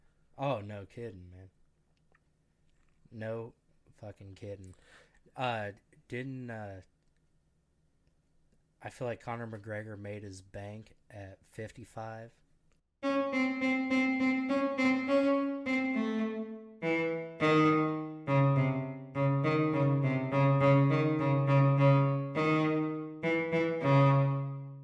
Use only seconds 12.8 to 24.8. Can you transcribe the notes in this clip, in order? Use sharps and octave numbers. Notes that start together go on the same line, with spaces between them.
C#4
C4
C4
C4
C4
C#4
C4
C#4
C4
A3
E3
D#3
C#3
C3
C#3
D#3
C#3
C3
C#3
C#3
D#3
C#3
C#3
C#3
D#3
E3
E3
C#3